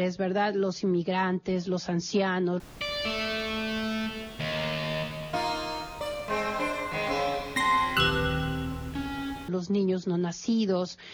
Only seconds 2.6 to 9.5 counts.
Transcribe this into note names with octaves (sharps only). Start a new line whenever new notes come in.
D5
A3
D#2
A#3 D#4 F4
D5
G#3 C4
D4 C5
D#3 G#3 B3
C#3 C4
C4 A5 C6 A#6
D1 A#1 D#3 G4 B4 E6 F#6
C#4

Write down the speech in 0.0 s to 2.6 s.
¿verdad? Los inmigrantes, los ancianos,